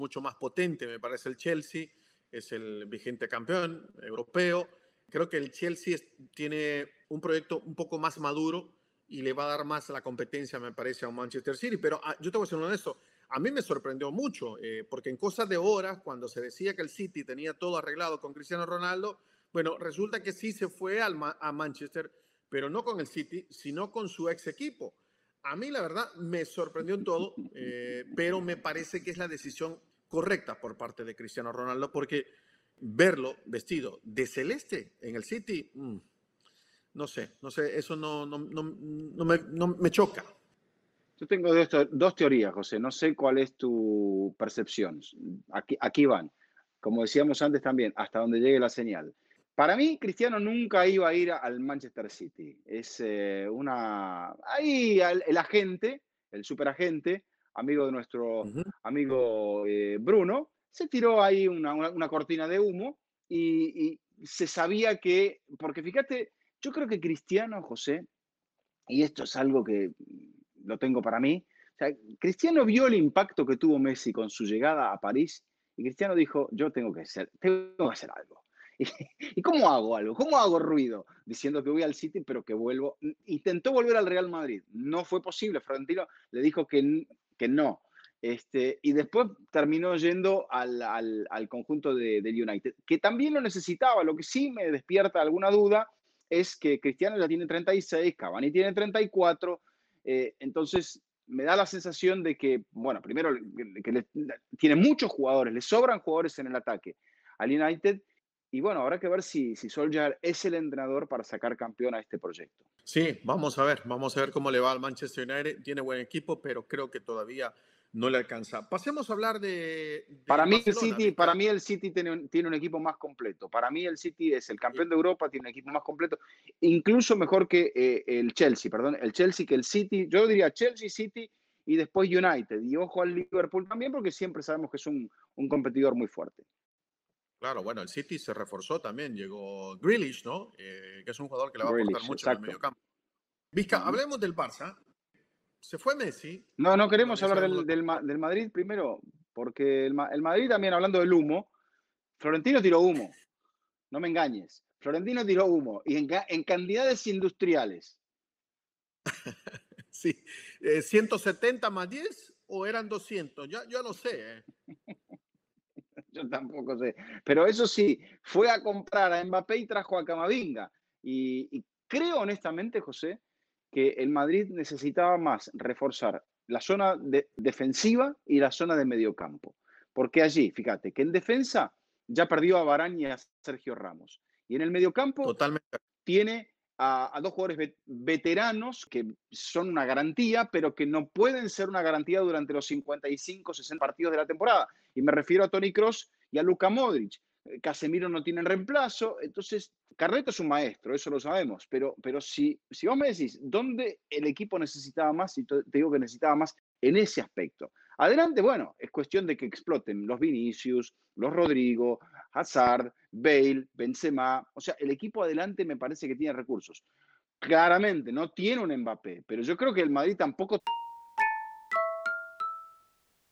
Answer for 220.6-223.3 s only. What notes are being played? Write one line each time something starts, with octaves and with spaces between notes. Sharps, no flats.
A#5
A5 A#5 A6 C#7 D#7
E5 C#6 E6 B6
F6
E6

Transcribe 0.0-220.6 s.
mucho más potente, me parece, el Chelsea. Es el vigente campeón europeo. Creo que el Chelsea tiene un proyecto un poco más maduro y le va a dar más la competencia, me parece, a un Manchester City. Pero ah, yo te voy a ser honesto, a mí me sorprendió mucho, eh, porque en cosas de horas, cuando se decía que el City tenía todo arreglado con Cristiano Ronaldo, bueno, resulta que sí se fue al, a Manchester pero no con el City, sino con su ex equipo. A mí, la verdad, me sorprendió en todo, eh, pero me parece que es la decisión correcta por parte de Cristiano Ronaldo, porque verlo vestido de celeste en el City, mm, no sé, no sé, eso no, no, no, me, me, choca. Yo tengo dos, dos, teorías, José, no sé cuál es tu percepción. Aquí, aquí van, como decíamos antes también, hasta donde llegue la señal. Para mí, Cristiano nunca iba a ir al Manchester City. Es eh, una. Ahí el, agente, el superagente, amigo de nuestro amigo eh, Bruno, se tiró ahí una, cortina de humo y, se sabía que. Porque fíjate, yo creo que Cristiano, José, y esto es algo que lo tengo para mí. Cristiano vio el impacto que tuvo Messi con su llegada a París y Cristiano dijo: Yo tengo que hacer, tengo que hacer algo. ¿Y cómo hago algo? ¿Cómo hago ruido? Diciendo que voy al City, pero que vuelvo. Intentó volver al Real Madrid. No fue posible. Florentino le dijo que, que no. Este, y después terminó yendo al, al, conjunto de, del United, que también lo necesitaba. Lo que sí me despierta alguna duda es que Cristiano ya tiene 36, Cavani tiene 34. Eh, entonces, me da la sensación de que, bueno, primero, que tiene muchos jugadores, le sobran jugadores en el ataque al United y bueno, habrá que ver si, si Solskjaer es el entrenador para sacar campeón a este proyecto. Sí, vamos a ver, vamos a ver cómo le va al Manchester United. Tiene buen equipo, pero creo que todavía no le alcanza. Pasemos a hablar de. para, mí el City, para mí el City tiene, tiene un equipo más completo. Para mí el City es el campeón de Europa, tiene un equipo más completo, incluso mejor que eh, el Chelsea, perdón, el Chelsea que el City. Yo diría Chelsea, City y después United. Y ojo al Liverpool también, porque siempre sabemos que es un, un competidor muy fuerte. Claro, bueno, el City se reforzó también. Llegó Grealish, ¿no? Eh, que es un jugador que le va a aportar mucho en el medio campo. Vizca, hablemos del Barça. Se fue Messi. No, no queremos hablar del, del, Madrid primero, porque el, Madrid también, hablando del humo, Florentino tiró humo. No me engañes. Florentino tiró humo y en, cantidades industriales. sí, 170 eh, más 10 o eran 200, ya, yo no sé. Eh. yo tampoco sé. Pero eso sí, fue a comprar a Mbappé y trajo a Camavinga. Y, creo honestamente, José, que el Madrid necesitaba más reforzar la zona defensiva y la zona de mediocampo. Porque allí, fíjate, que en defensa ya perdió a Barán y a Sergio Ramos. Y en el mediocampo Totalmente. tiene a, dos jugadores veteranos que son una garantía, pero que no pueden ser una garantía durante los 55, 60 partidos de la temporada. Y me refiero a Tony Cross y a Luka Modric. Eh, Casemiro no tiene reemplazo, entonces Carleto es un maestro, eso lo sabemos, pero, pero si, si vos me decís, ¿dónde el equipo necesitaba más? Y te digo que necesitaba más en ese aspecto. Adelante, bueno, es cuestión de que exploten los Vinicius, los Rodrigo, Hazard, Bale, Benzema. O sea, el equipo adelante me parece que tiene recursos. Claramente, no tiene un Mbappé, pero yo creo que el Madrid tampoco